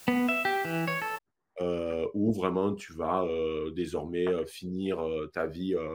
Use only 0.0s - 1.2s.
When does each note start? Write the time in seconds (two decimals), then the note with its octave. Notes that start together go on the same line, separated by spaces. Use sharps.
0.08 B3
0.29 E5
0.45 G4
0.65 E3
0.88 C#5
1.02 A4